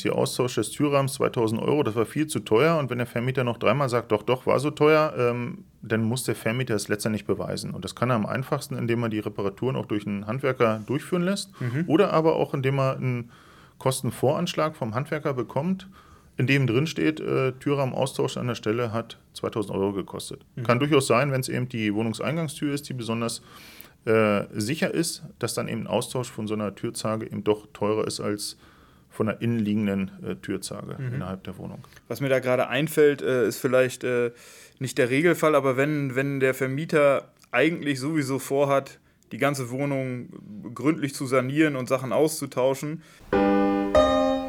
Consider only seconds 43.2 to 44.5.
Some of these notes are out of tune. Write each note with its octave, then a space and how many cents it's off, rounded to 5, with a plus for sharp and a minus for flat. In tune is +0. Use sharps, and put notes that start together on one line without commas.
G3 +35 D4 +20 B4 +0
C4 +25 D#5 -35